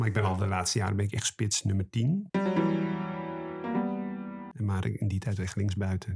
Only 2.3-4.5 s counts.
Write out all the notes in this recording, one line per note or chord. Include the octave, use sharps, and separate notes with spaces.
G3
F#3
E3 G3
A#3
G3 B3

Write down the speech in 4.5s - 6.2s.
Maar in die tijd echt linksbuiten.